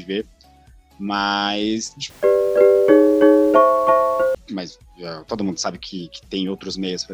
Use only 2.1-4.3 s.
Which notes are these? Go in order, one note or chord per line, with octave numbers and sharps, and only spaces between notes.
G4 B4 D5
G4 B4 D5
D#4 G#4 C#5
D#4 G#4 C#5
C5 E5 A5 C#6
C5 E5 A5 C#6
C5